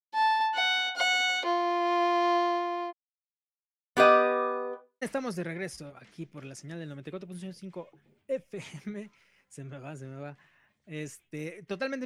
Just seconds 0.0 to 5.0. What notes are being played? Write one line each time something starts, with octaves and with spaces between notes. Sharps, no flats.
A5
F#5
F#5
F4
B3 G4 B4 D#5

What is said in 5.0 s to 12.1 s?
estamos de regreso aquí por la señal del 94.5 FM. Se me va, se me va. Este, totalmente